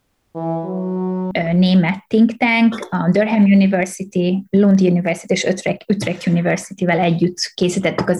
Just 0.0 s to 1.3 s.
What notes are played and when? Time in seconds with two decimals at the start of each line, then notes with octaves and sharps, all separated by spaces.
0.35 E3
0.64 F#3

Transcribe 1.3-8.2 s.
német think tank, a Durham University, Lund University és Utrecht, Utrecht University-vel együtt készítettük az